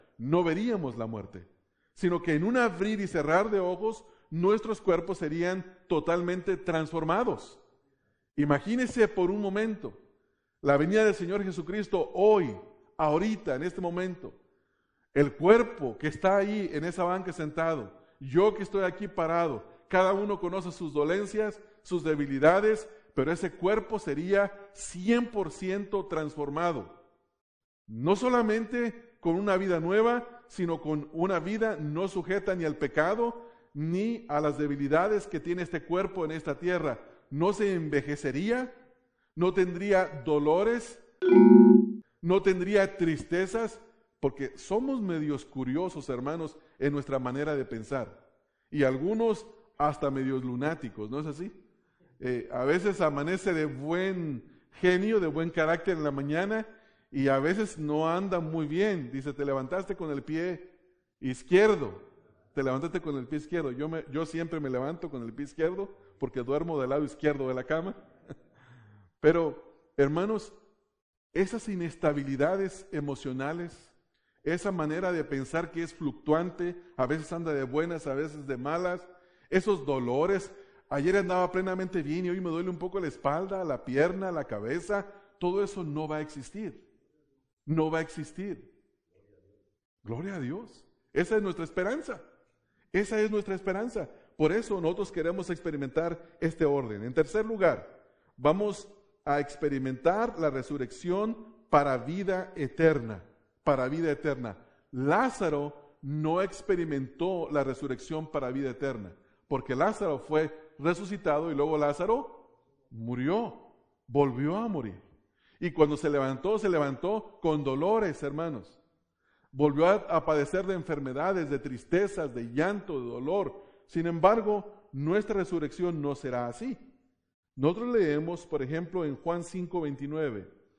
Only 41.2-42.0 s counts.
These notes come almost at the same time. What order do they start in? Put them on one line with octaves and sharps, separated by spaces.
F#4 F4 B3 G#3 A#3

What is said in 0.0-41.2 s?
No veríamos la muerte, sino que en un abrir y cerrar de ojos nuestros cuerpos serían totalmente transformados. Imagínese por un momento la venida del Señor Jesucristo hoy, ahorita, en este momento. El cuerpo que está ahí en esa banca sentado, yo que estoy aquí parado, cada uno conoce sus dolencias, sus debilidades, pero ese cuerpo sería 100% transformado. No solamente con una vida nueva, sino con una vida no sujeta ni al pecado, ni a las debilidades que tiene este cuerpo en esta tierra. No se envejecería, no tendría dolores,